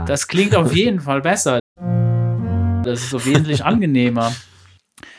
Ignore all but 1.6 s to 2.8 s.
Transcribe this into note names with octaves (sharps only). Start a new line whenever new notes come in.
A#2 F3
F#2 A#3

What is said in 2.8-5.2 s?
Das ist so wesentlich angenehmer.